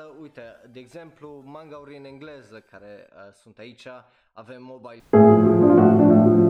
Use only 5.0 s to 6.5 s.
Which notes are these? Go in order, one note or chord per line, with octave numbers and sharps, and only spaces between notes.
A2 G#4
F3
F3
F3 D4
F4
A2 F#4
F3
D4
A2
F3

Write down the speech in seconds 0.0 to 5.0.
uite, de exemplu, mangauri în engleză care uh, sunt aici, avem Mobile